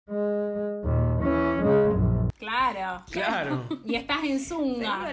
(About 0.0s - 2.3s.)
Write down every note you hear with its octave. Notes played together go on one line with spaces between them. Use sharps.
G#3
D#2 A#2
E3 C#4
C#3 G#3
A#1 F#2